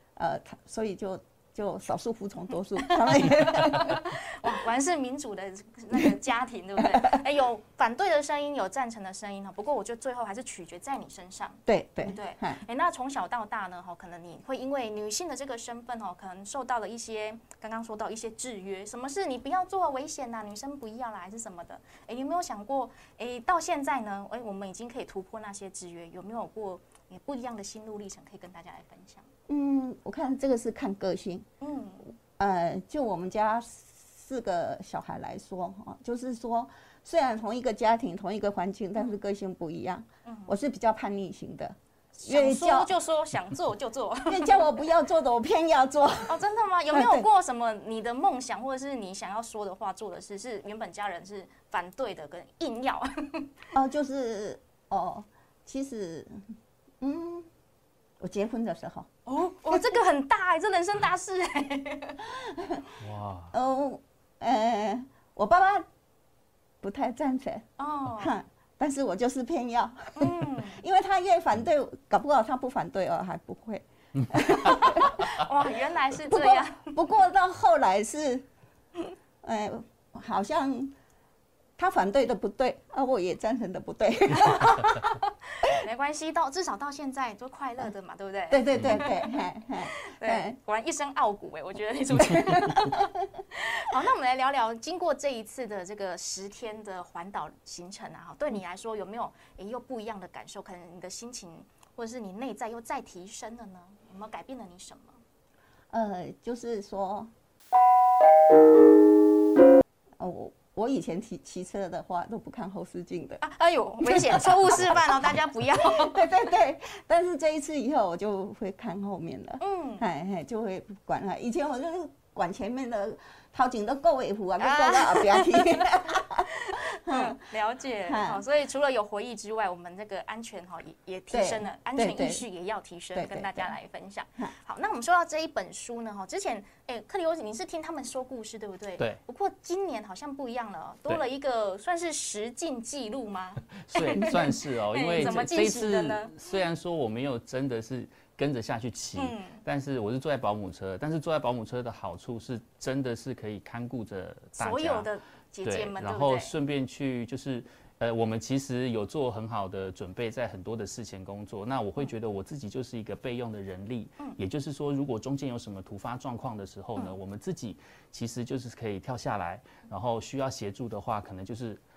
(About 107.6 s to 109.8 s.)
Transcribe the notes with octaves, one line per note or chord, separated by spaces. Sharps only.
F#5 B5
D#5 G5
D#4 F#4 A#4
D#4 G#4
C#4 F4 F#4 C5 C#5